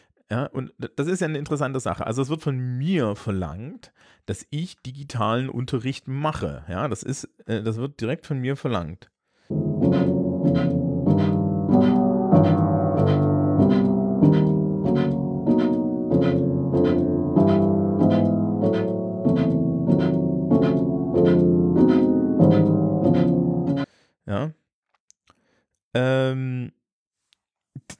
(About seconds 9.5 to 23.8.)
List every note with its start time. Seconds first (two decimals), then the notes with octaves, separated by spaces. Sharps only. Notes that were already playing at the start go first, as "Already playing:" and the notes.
Already playing: G1 F2 C3 D#3 G#3
9.81 F#1 F2 C#3 F#3
10.43 F1 E2 C#3
11.06 G2 D#3 G3
11.69 B1 B2 G3
12.32 A1 G2 D#3
12.95 G1 G2 D3
13.58 C2 B2 G3 C4
14.21 D#2 D#3 G3 C4
14.84 D2 C#3 F#3 A#3
15.46 B2 F#3 A#3 D#4 F#4
16.10 F#1 F2 C#3
16.72 G1 F2 D3
17.36 G2 E3 G3
17.99 G#2 E3 G#3 B3
18.61 A2 F#3 A3
19.24 F#1 E2 C3 E3 A3
19.87 F2 C3 D#3 F#3
20.50 D2 C3 F3 A3 C#4
21.13 F1 F2 D3 F3 G#3
21.76 B2 G#3 C4 D#4 F#4
22.39 A1 G#2 D#3 G3
23.02 E2 C#3 F3
23.67 C#3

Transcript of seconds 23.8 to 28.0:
Ja. Ähm,